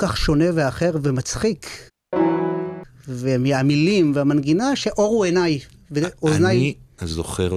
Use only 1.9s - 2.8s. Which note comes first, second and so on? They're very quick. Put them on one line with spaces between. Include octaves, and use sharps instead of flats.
F#3 E4 E3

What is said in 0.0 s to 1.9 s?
כך שונה ואחר ומצחיק,